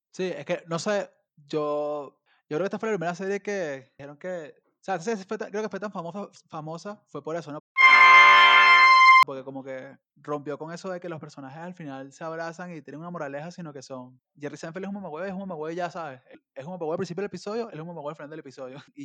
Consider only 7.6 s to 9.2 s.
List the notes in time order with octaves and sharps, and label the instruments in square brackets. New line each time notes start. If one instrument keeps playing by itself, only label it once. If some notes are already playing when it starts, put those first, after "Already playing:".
[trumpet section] G3 B3 D4 F4 C6